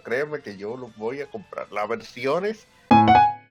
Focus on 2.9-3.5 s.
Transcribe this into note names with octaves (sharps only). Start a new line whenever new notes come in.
A2 G#5
F#5
G#5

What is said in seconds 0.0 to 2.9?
créeme que yo lo voy a comprar. Las versiones